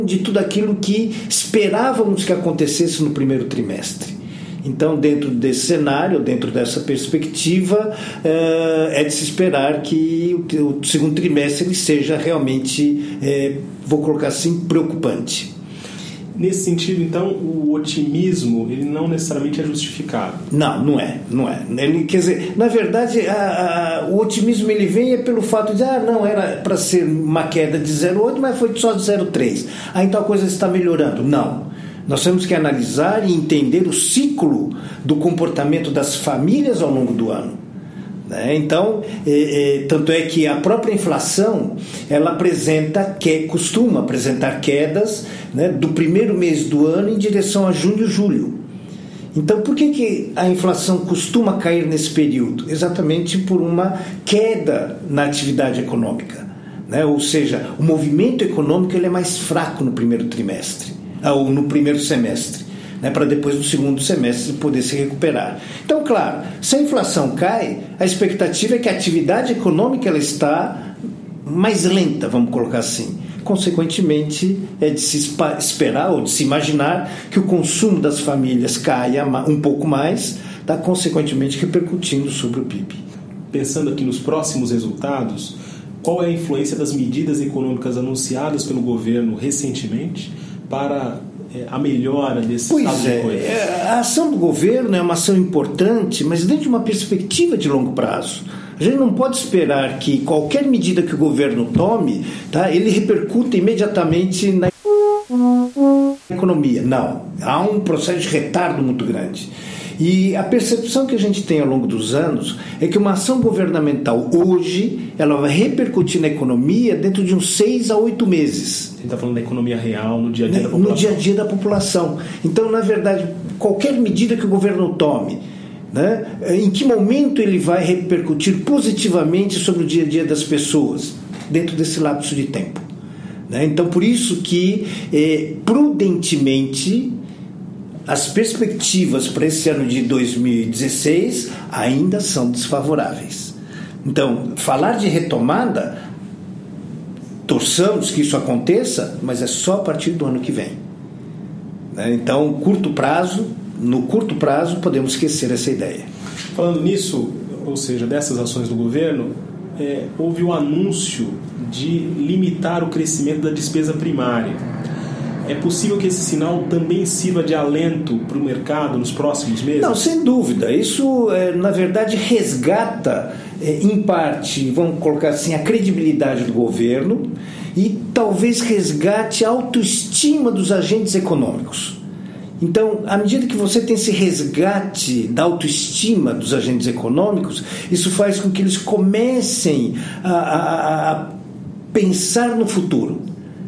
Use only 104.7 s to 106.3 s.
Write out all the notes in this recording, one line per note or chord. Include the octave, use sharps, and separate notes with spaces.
G#4
B3
C#4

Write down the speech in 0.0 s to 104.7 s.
de tudo aquilo que esperávamos que acontecesse no primeiro trimestre. Então, dentro desse cenário, dentro dessa perspectiva, é, é de se esperar que o segundo trimestre seja realmente, é, vou colocar assim, preocupante. Nesse sentido, então, o otimismo ele não necessariamente é justificado. Não, não é, não é. Ele, quer dizer, na verdade, a, a, o otimismo ele vem é pelo fato de, ah, não, era para ser uma queda de 0,8, mas foi só de 0,3. Ah, então a coisa está melhorando. Não. Nós temos que analisar e entender o ciclo do comportamento das famílias ao longo do ano. Né? Então, é, é, tanto é que a própria inflação ela apresenta que costuma apresentar quedas né, do primeiro mês do ano em direção a junho e julho. Então, por que, que a inflação costuma cair nesse período? Exatamente por uma queda na atividade econômica. Né? Ou seja, o movimento econômico ele é mais fraco no primeiro trimestre, ou no primeiro semestre. Né, para depois no segundo semestre poder se recuperar. Então, claro, se a inflação cai, a expectativa é que a atividade econômica ela está mais lenta, vamos colocar assim. Consequentemente, é de se esperar ou de se imaginar que o consumo das famílias caia um pouco mais, tá consequentemente repercutindo sobre o PIB. Pensando aqui nos próximos resultados, qual é a influência das medidas econômicas anunciadas pelo governo recentemente para a melhora desse pois estado é, de coisas? É, a ação do governo é uma ação importante, mas dentro de uma perspectiva de longo prazo. A gente não pode esperar que qualquer medida que o governo tome, tá, ele repercuta imediatamente na